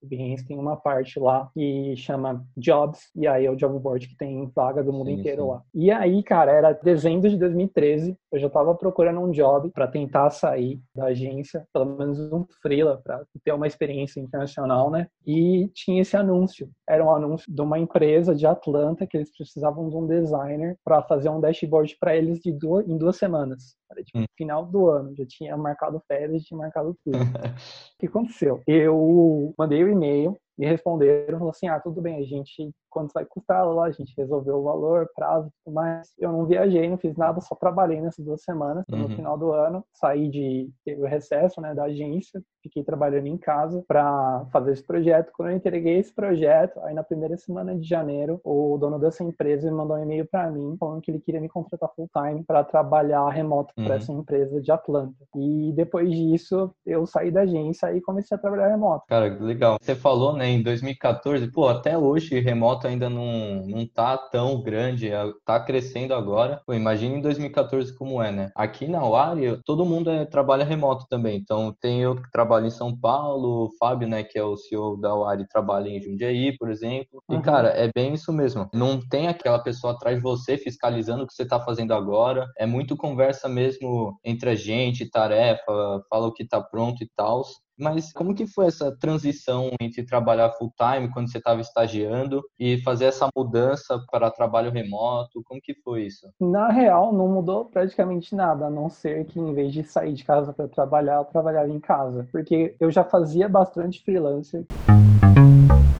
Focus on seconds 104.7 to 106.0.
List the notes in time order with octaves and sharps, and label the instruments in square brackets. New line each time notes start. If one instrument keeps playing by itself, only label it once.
[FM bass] G#2
G2
C#3
C#2